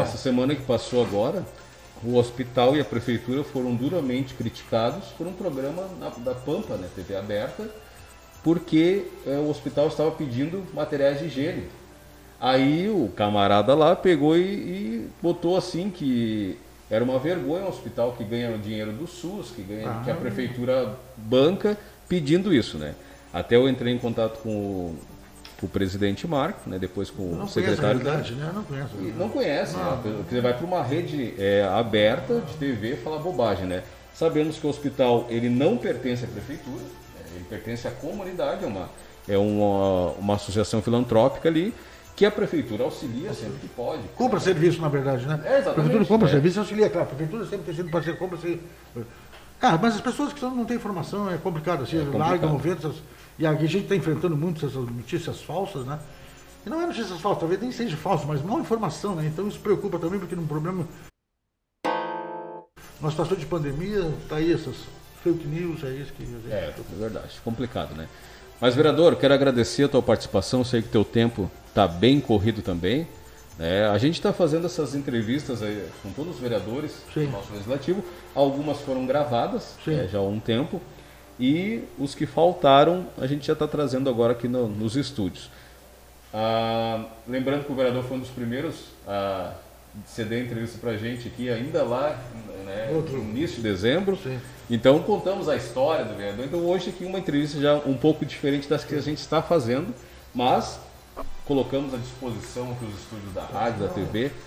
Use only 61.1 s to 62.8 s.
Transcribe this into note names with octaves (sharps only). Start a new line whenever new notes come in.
E3 F3 A3 D#4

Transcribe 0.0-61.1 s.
essa semana que passou agora, o hospital e a prefeitura foram duramente criticados por um programa na- da Pampa, né, TV aberta, porque é, o hospital estava pedindo materiais de higiene. Aí o camarada lá pegou e, e botou assim que era uma vergonha um hospital que ganha o dinheiro do SUS, que, ganha, que a Ah. prefeitura banca, pedindo isso, né? Até eu entrei em contato com o, com o presidente Marco, né? depois com não o secretário realidade, né? Não conheço. e não conhece, Não. né? Porque vai para uma rede é, aberta de TV falar bobagem, né? Sabemos que o hospital ele não pertence à prefeitura, né? ele pertence à comunidade, é uma, é uma, uma associação filantrópica ali que a prefeitura auxilia sempre que pode. Compra serviço, na verdade, né? É, exatamente, A prefeitura compra é. serviço e auxilia, claro. A prefeitura sempre tem sido parceiro, compra serviço. Ah, mas as pessoas que não têm informação é complicado, assim, É complicado. largam o vento. E a gente está enfrentando muito essas notícias falsas, né? E não é notícias falsas, talvez nem seja falso, mas mal informação, né? Então isso preocupa também, porque num problema,